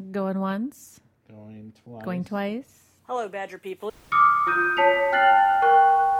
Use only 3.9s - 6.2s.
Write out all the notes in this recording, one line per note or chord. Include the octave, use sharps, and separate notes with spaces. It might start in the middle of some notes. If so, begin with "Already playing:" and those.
D6 D#6 F6 C#7
F4 D#6 G6 D#7
C#5 A5 B6 C#7 F7
G5 F6 F#6 A6 C7 F#7
A#4 G5 C#6 F#6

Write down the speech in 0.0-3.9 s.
Going once, Going twice. going twice. Hello, Badger people.